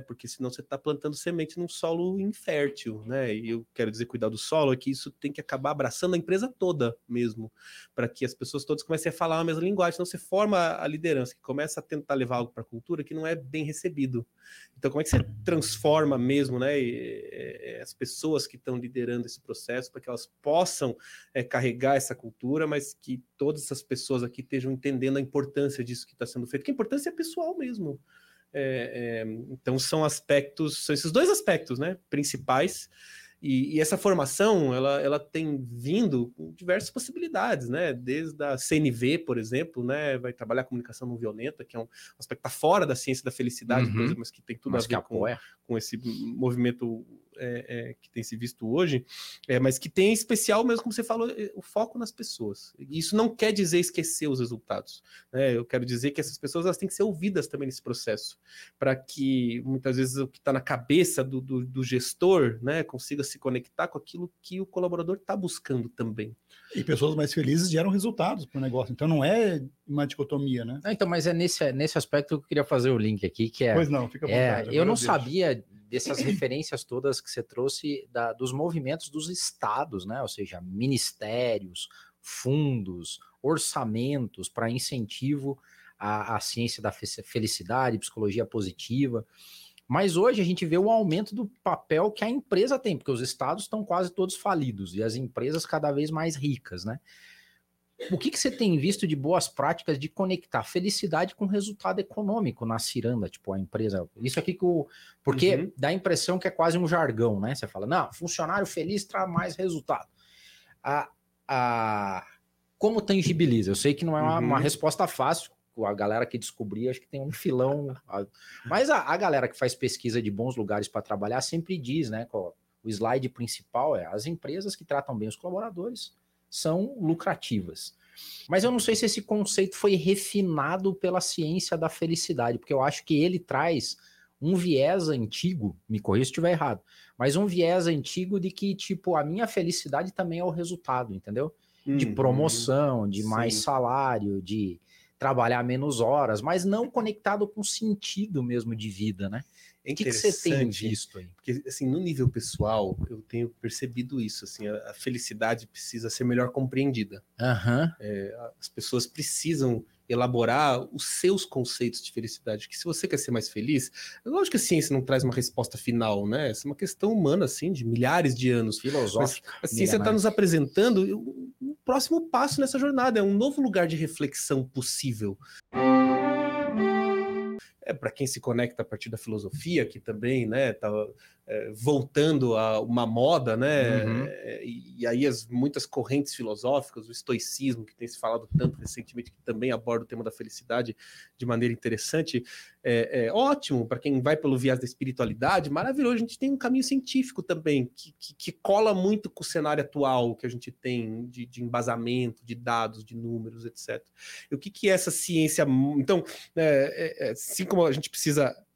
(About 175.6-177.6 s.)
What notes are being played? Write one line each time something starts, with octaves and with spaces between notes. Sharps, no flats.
C3 C4 G4
D4
A3 G4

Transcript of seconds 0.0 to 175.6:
Porque senão você está plantando semente num solo infértil, né? E eu quero dizer cuidar do solo é que isso tem que acabar abraçando a empresa toda mesmo, para que as pessoas todas comecem a falar a mesma linguagem. Então você forma a liderança que começa a tentar levar algo para a cultura que não é bem recebido. Então como é que você transforma mesmo, né? E, as pessoas que estão liderando esse processo para que elas possam é, carregar essa cultura, mas que todas essas pessoas aqui estejam entendendo a importância disso que está sendo feito, que a importância é pessoal mesmo. É, é, então são aspectos, são esses dois aspectos, né, principais. E, e, essa formação, ela, ela tem vindo com diversas possibilidades, né? Desde a CNV, por exemplo, né? Vai trabalhar comunicação não violenta, que é um aspecto que está fora da ciência da felicidade, uhum. mas que tem tudo mas a ver com, com esse movimento é, é, que tem se visto hoje, é, mas que tem em especial, mesmo como você falou, é, o foco nas pessoas. Isso não quer dizer esquecer os resultados. Né? Eu quero dizer que essas pessoas elas têm que ser ouvidas também nesse processo, para que muitas vezes o que está na cabeça do, do, do, gestor né, consiga se conectar com aquilo que o colaborador está buscando também. E pessoas mais felizes geram resultados para o negócio. Então não é uma dicotomia, né? então, mas é nesse, nesse aspecto que eu queria fazer o link aqui, que é. Pois não, fica à vontade. É, eu não deixo. sabia dessas referências todas que você trouxe da, dos movimentos dos estados, né? Ou seja, ministérios, fundos, orçamentos para incentivo à, à ciência da felicidade, psicologia positiva. Mas hoje a gente vê o aumento do papel que a empresa tem, porque os estados estão quase todos falidos e as empresas cada vez mais ricas, né? O que, que você tem visto de boas práticas de conectar felicidade com resultado econômico na ciranda, tipo a empresa? Isso aqui que o. Porque uhum. dá a impressão que é quase um jargão, né? Você fala, não, funcionário feliz traz mais resultado. A, a, como tangibiliza? Eu sei que não é uma, uhum. uma resposta fácil, a galera que descobrir, acho que tem um filão. Mas a, a galera que faz pesquisa de bons lugares para trabalhar sempre diz, né? O slide principal é as empresas que tratam bem os colaboradores são lucrativas. Mas eu não sei se esse conceito foi refinado pela ciência da felicidade, porque eu acho que ele traz um viés antigo, me corrija se estiver errado, mas um viés antigo de que, tipo, a minha felicidade também é o resultado, entendeu? De uhum. promoção, de mais salário, de trabalhar menos horas, mas não conectado com sentido mesmo de vida, né? É o que, você tem visto aí? Porque, assim, no nível pessoal, eu tenho percebido isso, assim, a, a felicidade precisa ser melhor compreendida. Uhum. É, as pessoas precisam elaborar os seus conceitos de felicidade, que se você quer ser mais feliz, é lógico que a ciência não traz uma resposta final, né? Essa é uma questão humana, assim, de milhares de anos. Filosófica. Mas a ciência está nos apresentando um próximo passo nessa jornada, é um novo lugar de reflexão possível